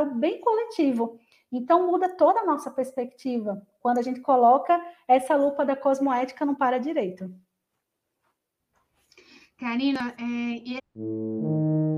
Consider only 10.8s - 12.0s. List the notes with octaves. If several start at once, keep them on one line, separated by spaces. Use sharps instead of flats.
A2
D#3